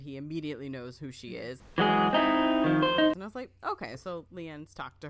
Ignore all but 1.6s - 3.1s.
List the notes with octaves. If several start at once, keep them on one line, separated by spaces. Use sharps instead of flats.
E3 F#3 G#3 G#4
C4 D#4 E4
D#3 F3
C5
D#4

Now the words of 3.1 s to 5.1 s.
and I was like, okay, so Lianne's talked to